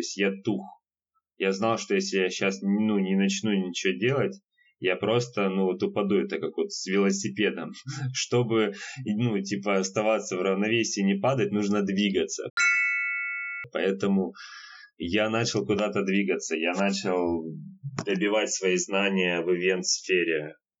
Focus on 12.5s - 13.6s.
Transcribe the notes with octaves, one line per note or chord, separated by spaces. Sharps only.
F6 A6 B6 C#7 E7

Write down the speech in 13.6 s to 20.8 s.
Поэтому я начал куда-то двигаться, я начал добивать свои знания в ивент-сфере